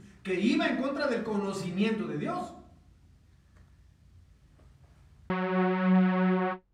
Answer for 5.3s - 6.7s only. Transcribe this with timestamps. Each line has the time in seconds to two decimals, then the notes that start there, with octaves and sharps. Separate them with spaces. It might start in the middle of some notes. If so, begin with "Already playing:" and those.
Already playing: F#3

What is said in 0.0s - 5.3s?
que iba en contra del conocimiento de Dios.